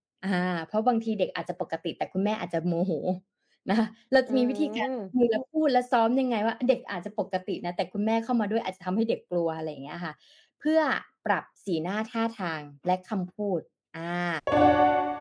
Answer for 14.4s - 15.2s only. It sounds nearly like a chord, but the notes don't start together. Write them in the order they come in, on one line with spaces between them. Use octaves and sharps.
C#5 D4 F#5 F#4